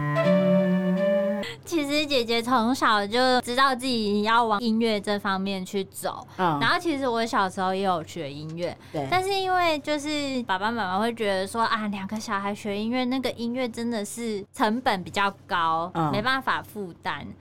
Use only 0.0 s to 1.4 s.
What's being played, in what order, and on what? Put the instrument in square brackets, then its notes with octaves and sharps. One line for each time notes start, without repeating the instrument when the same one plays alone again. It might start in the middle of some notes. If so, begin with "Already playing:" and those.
Already playing: [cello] D3
[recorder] E5
[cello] F#3 [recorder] D5
[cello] G#3 [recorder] D5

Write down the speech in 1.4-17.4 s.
其实姐姐从小就知道自己要往音乐这方面去走。嗯，然后其实我小时候也有学音乐，对。但是因为就是爸爸妈妈会觉得说啊，两个小孩学音乐，那个音乐真的是成本比较高，嗯，没办法负担。